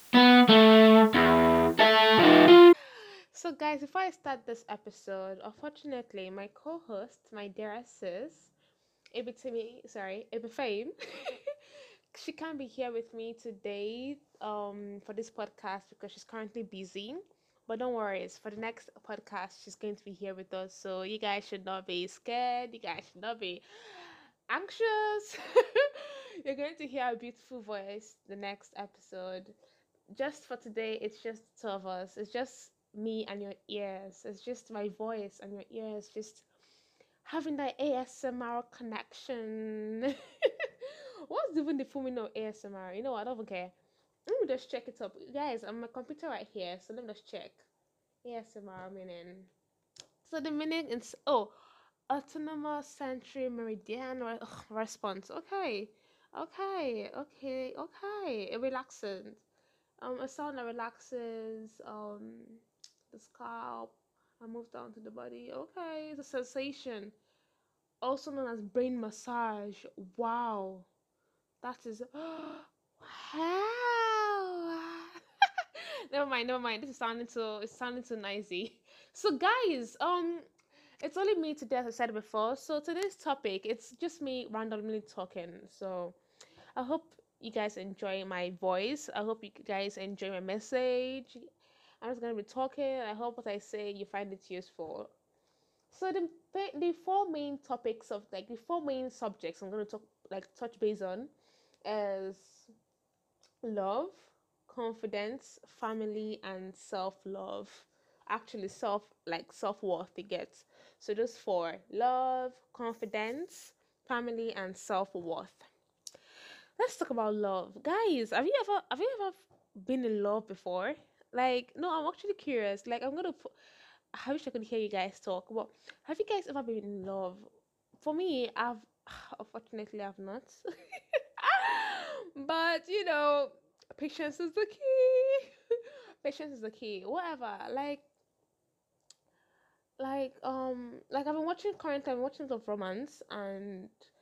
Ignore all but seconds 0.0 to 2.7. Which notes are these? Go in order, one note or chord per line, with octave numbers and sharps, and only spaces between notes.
B3
A3
E2
A4 E5
F3 D#4
F4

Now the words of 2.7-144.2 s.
so, guys, before I start this episode, unfortunately, my co host, my dear sis, Ibitimi, sorry, Ibifame, she can't be here with me today um for this podcast because she's currently busy. But don't worry, for the next podcast she's going to be here with us. So you guys should not be scared. You guys should not be anxious. You're going to hear a beautiful voice the next episode. Just for today, it's just two of us. It's just me and your ears. It's just my voice and your ears. Just having that ASMR connection. What's even the full meaning of ASMR? You know, what I don't even care. Let me just check it up. Guys, I'm my computer right here, so let me just check. ASMR meaning. So the meaning is oh autonomous sensory meridian re- response. Okay. Okay, okay, okay. It relaxes. Um a sound that relaxes um the scalp and moves down to the body. Okay, it's a sensation. Also known as brain massage. Wow. That is wow. never mind, never mind. This is sounding so it's sounding so nicey. So guys, um it's only me today as I said before. So today's topic, it's just me randomly talking. So I hope you guys enjoy my voice. I hope you guys enjoy my message. I'm just gonna be talking. I hope what I say you find it useful. So the the four main topics of like the four main subjects I'm gonna talk like touch base on is love, confidence, family, and self love. Actually, self like self worth it gets. So those four love, confidence, family, and self worth. Let's talk about love, guys. Have you ever have you ever been in love before? Like, no, I'm actually curious. Like, I'm gonna. I wish I could hear you guys talk. But have you guys ever been in love? For me, I've unfortunately I've not. but you know, patience is the key. patience is the key. Whatever. Like like um like I've been watching current I'm watching of romance and